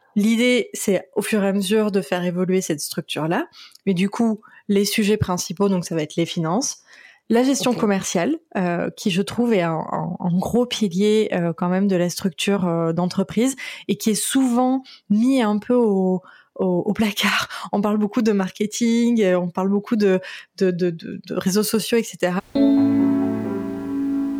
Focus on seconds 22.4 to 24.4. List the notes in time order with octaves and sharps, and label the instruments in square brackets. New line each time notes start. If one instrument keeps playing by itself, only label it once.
[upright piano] A3 [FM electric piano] C#4
[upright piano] A2
F#3
A2
G3